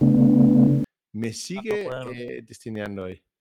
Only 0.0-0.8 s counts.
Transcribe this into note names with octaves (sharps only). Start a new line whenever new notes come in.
C#3 A3 B3 D4